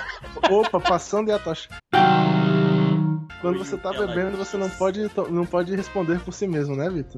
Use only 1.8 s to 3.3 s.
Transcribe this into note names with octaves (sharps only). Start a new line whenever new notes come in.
C2 D#3 F#3 F#4 F5 G5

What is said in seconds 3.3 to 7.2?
Quando você tá bebendo, você não pode, não pode responder por si mesmo, né, Vitor?